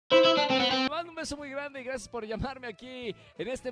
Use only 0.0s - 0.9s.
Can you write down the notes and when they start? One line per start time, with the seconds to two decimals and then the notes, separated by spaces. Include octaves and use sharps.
0.12 E4 C5
0.25 E4
0.37 D4
0.50 C4
0.60 B3
0.71 C4